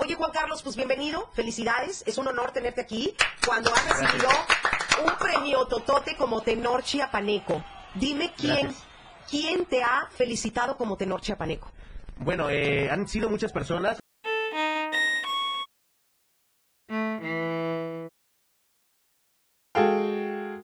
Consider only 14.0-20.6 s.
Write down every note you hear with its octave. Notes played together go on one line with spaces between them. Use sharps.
A4
D#4
A#6
C#6
A3
E3
G#3 F#4 A4 F5 G5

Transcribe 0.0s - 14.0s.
Oye, Juan Carlos, pues bienvenido, felicidades. Es un honor tenerte aquí cuando has recibido un premio totote como tenor chiapaneco. Dime quién, Gracias. quién te ha felicitado como tenor chiapaneco. Bueno, eh, han sido muchas personas.